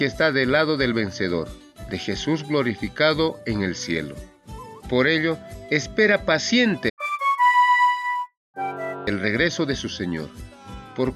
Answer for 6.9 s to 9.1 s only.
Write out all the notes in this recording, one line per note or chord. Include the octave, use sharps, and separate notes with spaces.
D6
C#6
B5
F#2 C#3 G3 G5
E5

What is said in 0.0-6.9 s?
está del lado del vencedor, de Jesús glorificado en el cielo. Por ello, espera paciente